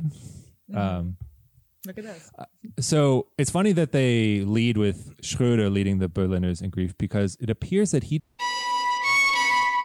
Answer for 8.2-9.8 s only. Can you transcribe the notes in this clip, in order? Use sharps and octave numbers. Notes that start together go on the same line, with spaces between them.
B5
C#6
B5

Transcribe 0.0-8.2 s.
Mm-hmm. Um, Look at us. so it's funny that they lead with Schröder leading the Berliners in grief because it appears that he